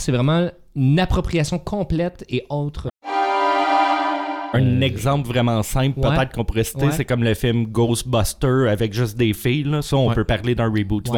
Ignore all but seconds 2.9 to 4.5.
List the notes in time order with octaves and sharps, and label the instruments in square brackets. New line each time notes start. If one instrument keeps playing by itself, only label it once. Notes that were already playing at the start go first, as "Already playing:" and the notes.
[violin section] D4 D#4 G4 F5 G5 B5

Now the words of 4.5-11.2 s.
Un euh, exemple vraiment simple, ouais. peut-être qu'on pourrait citer, Ouais. c'est comme le film Ghostbuster avec juste des filles. Là. Ça, on Ouais. peut parler d'un reboot. Ils Ouais.